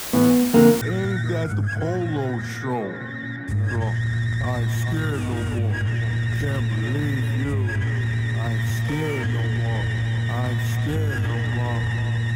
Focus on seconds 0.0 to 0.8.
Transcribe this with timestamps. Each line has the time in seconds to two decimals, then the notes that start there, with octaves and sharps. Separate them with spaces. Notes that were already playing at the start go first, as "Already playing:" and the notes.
0.13 A2 E3 B3
0.53 F2 D3 A#3